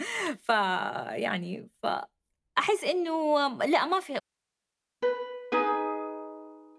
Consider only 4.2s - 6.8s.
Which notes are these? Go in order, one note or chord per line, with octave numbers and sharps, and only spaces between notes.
B4
D#4 G#4 B4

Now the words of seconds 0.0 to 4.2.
فيعني فاحس إنه لا ما في